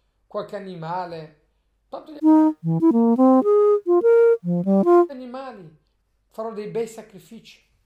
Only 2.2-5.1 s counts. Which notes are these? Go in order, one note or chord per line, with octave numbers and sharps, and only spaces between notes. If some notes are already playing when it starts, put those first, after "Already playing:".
D#4
E3
E4
A#3
C4
G#4
F4
A#4
F3
G3
F4